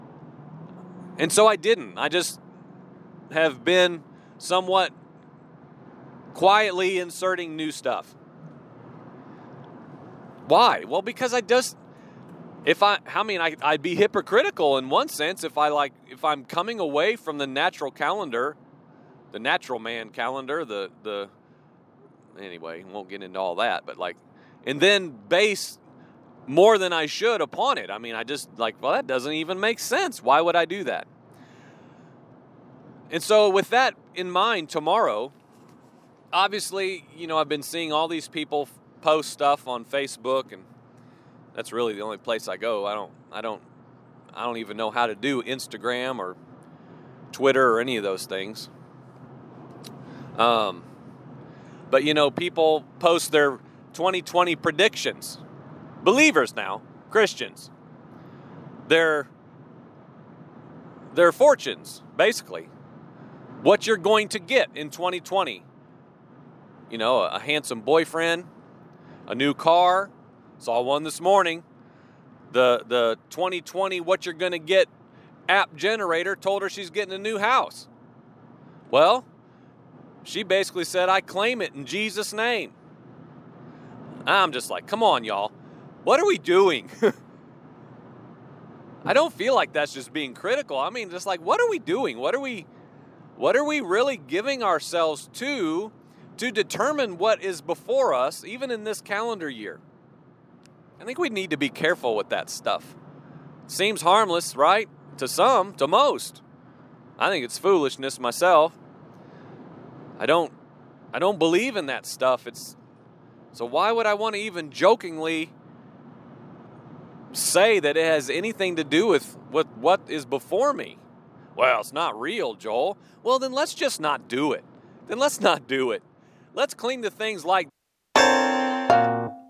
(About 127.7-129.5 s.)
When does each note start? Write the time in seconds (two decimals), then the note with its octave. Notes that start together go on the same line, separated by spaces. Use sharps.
128.16 D3 C4 F4 A#4 C5 C#5 A5
128.90 A#2 F#4 F5